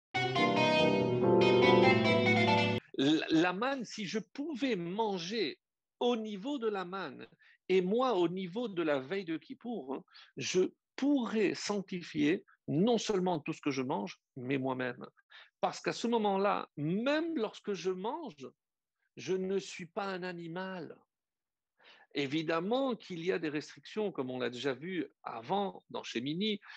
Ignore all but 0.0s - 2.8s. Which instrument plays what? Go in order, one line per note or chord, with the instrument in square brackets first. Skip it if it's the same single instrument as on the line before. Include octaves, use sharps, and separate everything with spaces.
[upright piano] C3 [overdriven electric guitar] F#4
[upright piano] E3 G3 A#3 D4 [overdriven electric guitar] F4
[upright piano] C3 [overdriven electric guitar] D#4
[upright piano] E3 G3 A#3 D4
B2
G3 C4 F4 A4
[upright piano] B2 [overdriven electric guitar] D#4
[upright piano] G3 C4 F4 A4 [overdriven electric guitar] B3
[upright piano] A2 [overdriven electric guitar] C4
[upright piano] F#3 B3 [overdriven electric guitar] E4
[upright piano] A2 [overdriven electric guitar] F#4
[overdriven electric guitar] F4
[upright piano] F#3 B3 [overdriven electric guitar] D4
[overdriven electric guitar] D4